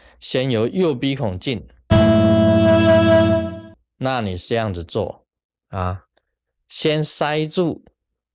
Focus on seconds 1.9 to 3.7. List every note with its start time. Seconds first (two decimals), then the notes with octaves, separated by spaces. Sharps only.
1.91 F#2 A2 G#3 E4